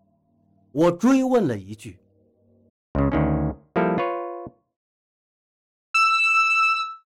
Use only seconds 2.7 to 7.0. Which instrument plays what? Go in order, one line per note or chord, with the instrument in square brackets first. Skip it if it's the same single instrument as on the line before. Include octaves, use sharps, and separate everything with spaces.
[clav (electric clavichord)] C#2 C#3
D2 D#3 C#4
F3 G3 A#3 E4 A4
F4 B4 C#5
[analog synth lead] E6